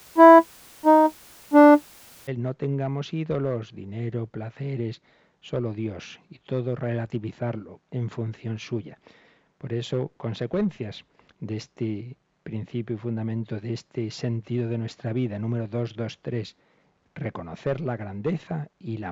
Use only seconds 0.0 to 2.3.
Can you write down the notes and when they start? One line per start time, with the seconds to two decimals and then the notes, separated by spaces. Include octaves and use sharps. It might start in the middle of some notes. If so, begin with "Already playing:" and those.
0.18 E4
0.86 D#4
1.54 D4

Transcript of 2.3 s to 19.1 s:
Él. No tengamos ídolos, dinero, placeres, solo Dios y todo relativizarlo en función suya. Por eso, consecuencias de este principio y fundamento de este sentido de nuestra vida, número 223, reconocer la grandeza y la